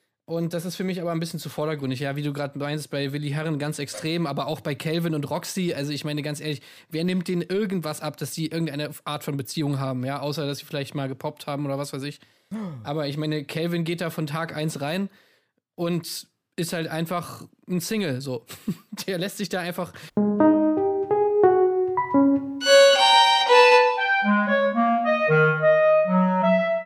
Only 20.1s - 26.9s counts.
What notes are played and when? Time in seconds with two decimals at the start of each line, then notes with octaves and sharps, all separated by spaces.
20.17 G#3
20.40 D#4
20.77 G4
21.11 G#4
21.44 F#4
21.97 B5
22.14 C#4
22.63 C#5 F#6
22.97 G5 A#5
23.48 B4 A5
23.98 G5
24.25 G#3
24.48 C#5
24.74 A#3
25.05 D#5
25.28 D#3
25.62 D#5
26.07 F#3
26.43 E5